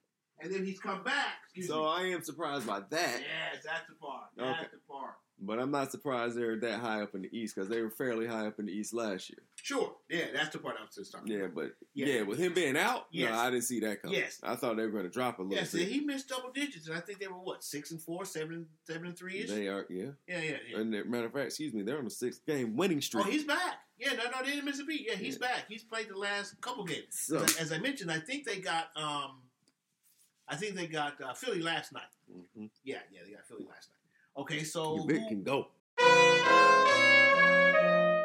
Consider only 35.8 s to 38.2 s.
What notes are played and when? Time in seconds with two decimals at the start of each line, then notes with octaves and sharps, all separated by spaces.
35.99 D3 F3 A#3 B4
36.42 A2 E3 G#3 C#4 F4 C5
36.86 A#2 G3 C4 E4 C#5
37.29 F3 A3 C4 C#5
37.73 F3 A3 C#4 D#5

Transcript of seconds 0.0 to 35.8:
And then he's come back. So me. I am surprised by that, Yes, that's the part. That's Okay. the part. But I'm not surprised they're that high up in the East because they were fairly high up in the East last year. Sure. Yeah, that's the part I was just talking Yeah, about. but Yeah. yeah, with him being out, Yes. no, I didn't see that coming. Yes. I thought they were going to drop a little Yes, bit. he missed double digits, and I think they were what six and four, seven, seven and three ish. They are, yeah. Yeah, yeah, yeah. And matter of fact, excuse me, they're on a six game winning streak. Oh, he's back. Yeah, no, no, they didn't miss a beat. Yeah, he's Yeah. back. He's played the last couple games. so, As, I- as I mentioned, I think they got, um, I think they got uh, Philly last night. mhm. Yeah, yeah, they got Philly last night. Okay, so who- can go.